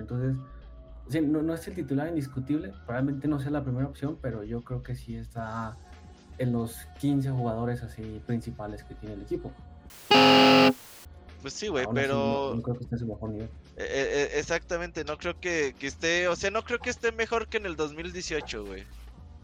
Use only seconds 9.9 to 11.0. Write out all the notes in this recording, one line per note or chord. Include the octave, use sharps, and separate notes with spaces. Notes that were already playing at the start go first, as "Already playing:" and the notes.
C4 G#4